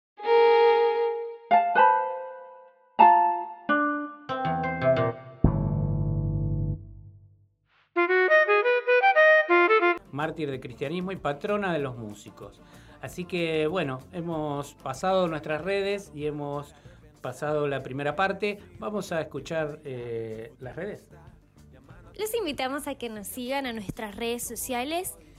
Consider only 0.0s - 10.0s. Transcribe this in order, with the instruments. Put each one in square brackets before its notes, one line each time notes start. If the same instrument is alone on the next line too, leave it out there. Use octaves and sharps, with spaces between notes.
[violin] G#4 A#4
[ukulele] F5 A5
B4 C5 A5 B5
F4 F5 A5 A#5
D4
[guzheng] C4
E2
C5
C3
A#2
[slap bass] G1 A2 E3
[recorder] F4
F#4
D#5
G#4
B4
B4
G5
D#5
F4
A4
F4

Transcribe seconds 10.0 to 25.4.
mártir del cristianismo y patrona de los músicos. Así que bueno, hemos pasado nuestras redes y hemos pasado la primera parte. Vamos a escuchar eh, las redes. Los invitamos a que nos sigan a nuestras redes sociales.